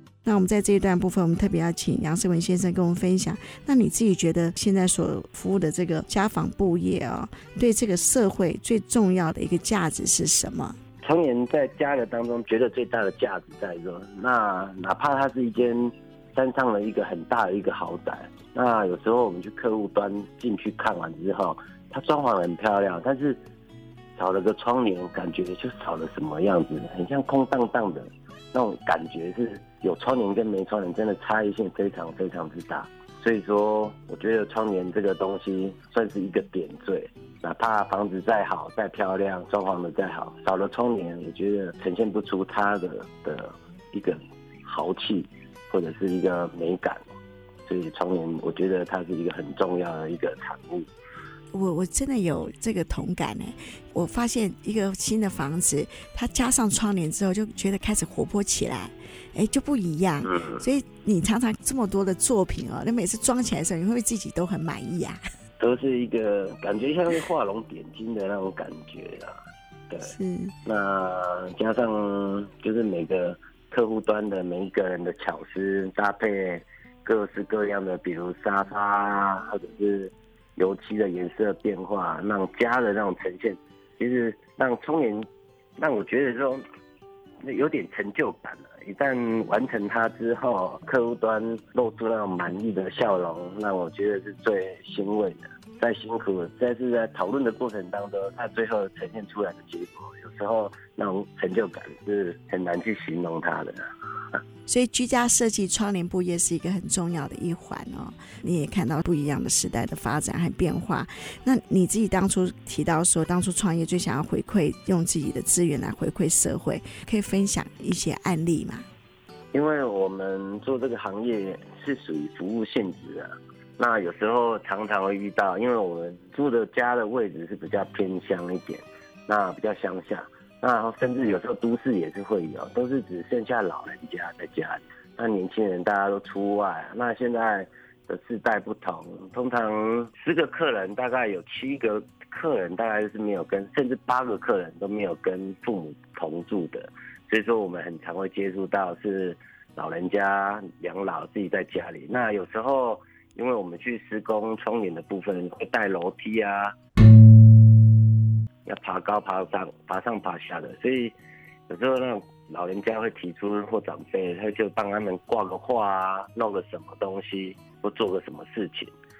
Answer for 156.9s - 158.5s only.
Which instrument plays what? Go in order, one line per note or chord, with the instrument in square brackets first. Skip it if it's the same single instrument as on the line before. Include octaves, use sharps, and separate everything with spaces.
[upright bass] A2 E3